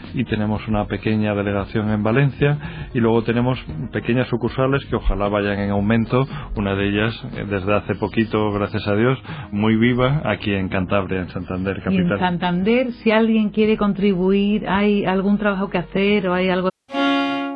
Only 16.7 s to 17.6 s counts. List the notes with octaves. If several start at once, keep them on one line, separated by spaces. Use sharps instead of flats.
C#4 F4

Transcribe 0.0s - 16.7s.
y tenemos una pequeña delegación en Valencia. Y luego tenemos pequeñas sucursales que ojalá vayan en aumento. Una de ellas, eh, desde hace poquito, gracias a Dios, muy viva, aquí en Cantabria, en Santander, capital. Y en Santander, si alguien quiere contribuir, ¿hay algún trabajo que hacer o hay algo